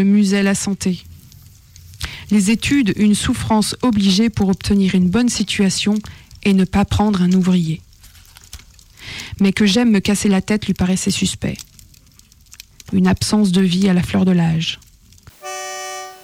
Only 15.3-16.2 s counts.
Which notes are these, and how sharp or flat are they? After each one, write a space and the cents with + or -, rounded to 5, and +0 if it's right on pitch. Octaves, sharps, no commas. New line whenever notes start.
F#4 +20 D5 +0